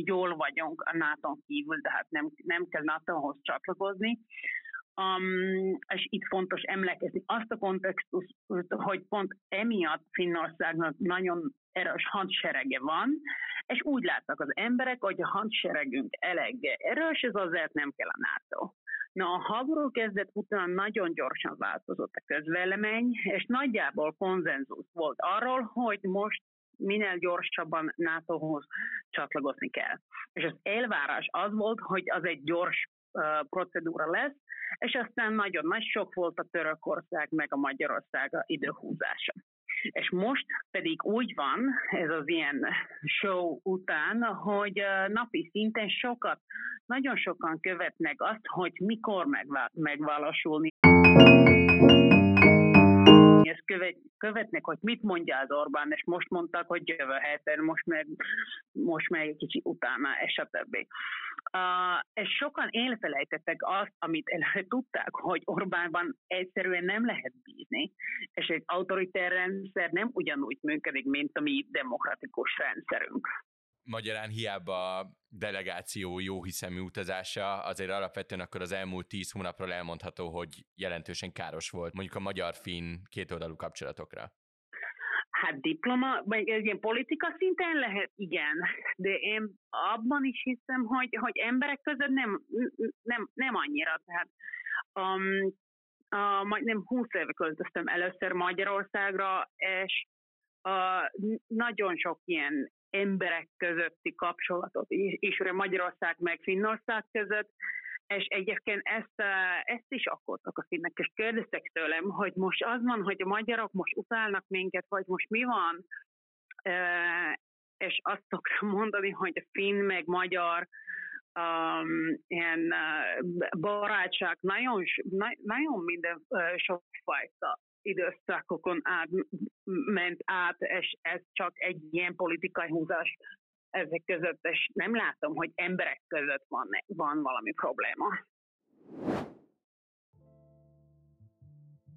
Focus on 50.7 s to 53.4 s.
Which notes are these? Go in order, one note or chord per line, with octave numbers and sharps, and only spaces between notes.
F2 C#7
D#7
C3 F3 A#3 C#4 F7
D#7
F2 C#7
D#7
C3 F3 A#3 C#4
F7
G2 D#7
D#7
D#3 G#3 D#4 C#7
G2 D#7
D#3 G#3 D#4 F7